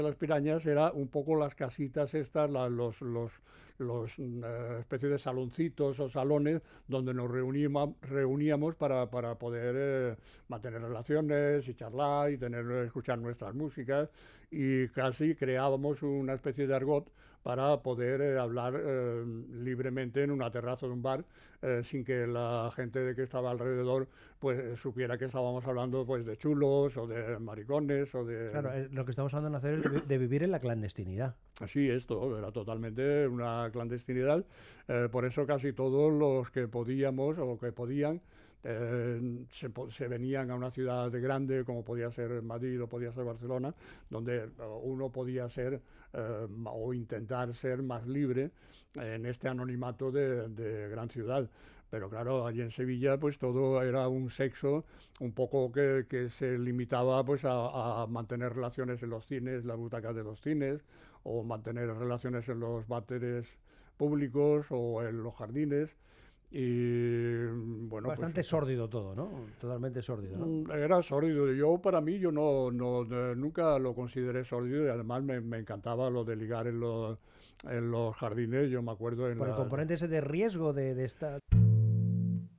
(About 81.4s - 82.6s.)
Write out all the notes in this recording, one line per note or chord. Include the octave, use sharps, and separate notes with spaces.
A2 F3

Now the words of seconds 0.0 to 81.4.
de las pirañas era un poco las casitas estas, los, los, eh, especies de saloncitos o salones donde nos reuníamos, reuníamos para, para poder eh, mantener relaciones y charlar y tener, escuchar nuestras músicas y casi creábamos una especie de argot para poder eh, hablar libremente en una terraza de un bar sin que la gente de que estaba alrededor pues supiera que estábamos hablando pues de chulos o de maricones o de eh, lo que estamos hablando de hacer es de, vivir en la clandestinidad. Sí, esto era totalmente una clandestinidad. Eh, por eso casi todos los que podíamos o que podían eh, se, venían a una ciudad grande como podía ser Madrid o podía ser Barcelona, donde uno podía ser o intentar ser más libre en este anonimato de gran ciudad. Pero claro, allí en Sevilla pues todo era un sexo un poco que, que se limitaba pues a, mantener relaciones en los cines, las butacas de los cines, o mantener relaciones en los váteres públicos o en los jardines. Y bueno, bastante pues, sórdido todo, ¿no? Totalmente sórdido, ¿no? Mm, era sórdido. Yo para mí yo no, no, nunca lo consideré sórdido y además me, me, encantaba lo de ligar en los, en los jardines. Yo me acuerdo en Por el componente ese de riesgo de, de esta